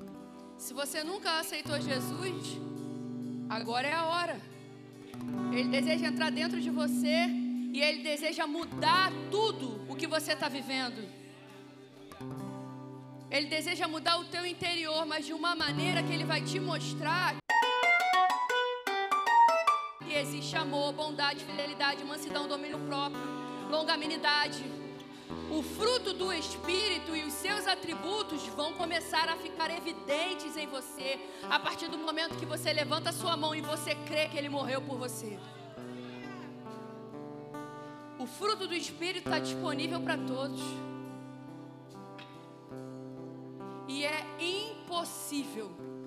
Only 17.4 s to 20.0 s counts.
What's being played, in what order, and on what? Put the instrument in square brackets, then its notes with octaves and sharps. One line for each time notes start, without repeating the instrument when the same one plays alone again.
[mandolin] A#5
B4
F5
F#5
F#4
B5
B4
G4
D6
A#5
E5
D6